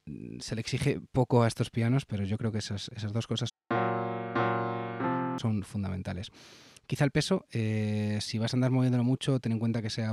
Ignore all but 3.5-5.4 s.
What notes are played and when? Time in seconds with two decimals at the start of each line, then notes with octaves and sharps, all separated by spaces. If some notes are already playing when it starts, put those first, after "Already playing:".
3.71 A#2 F#3
4.36 A#2 F#3
5.00 C3 F3